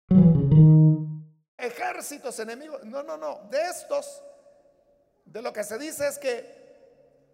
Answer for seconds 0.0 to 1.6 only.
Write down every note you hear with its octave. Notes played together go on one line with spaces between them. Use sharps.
F#3
E3
C#3
D#3